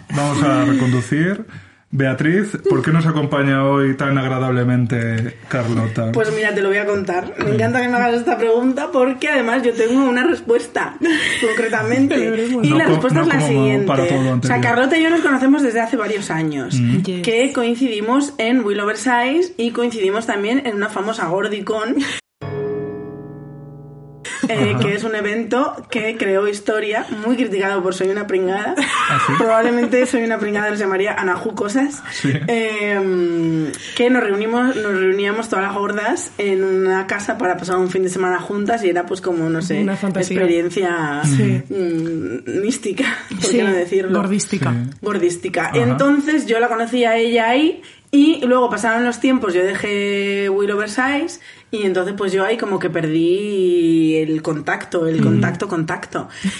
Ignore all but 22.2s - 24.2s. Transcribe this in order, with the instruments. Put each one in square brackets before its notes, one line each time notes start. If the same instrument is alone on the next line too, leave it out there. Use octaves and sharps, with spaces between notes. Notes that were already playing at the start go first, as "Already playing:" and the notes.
[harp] B1 G#2 D3 C#5 D#7